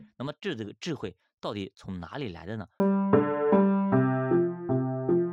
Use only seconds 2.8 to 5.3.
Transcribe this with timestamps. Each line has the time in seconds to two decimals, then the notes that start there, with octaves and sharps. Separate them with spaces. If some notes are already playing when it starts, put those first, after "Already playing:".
Already playing: G3
3.13 D3
3.52 G3
3.92 C3
4.31 F3
4.69 C3
5.09 F3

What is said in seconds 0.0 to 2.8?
那么这这个智慧到底从哪里来的呢？